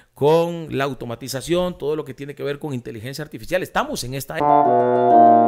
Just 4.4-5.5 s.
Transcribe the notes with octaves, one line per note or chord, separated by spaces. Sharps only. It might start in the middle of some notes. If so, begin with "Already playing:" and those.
Already playing: D3
F5
B2 F#4
F5
F5
A#2 D#4
D#4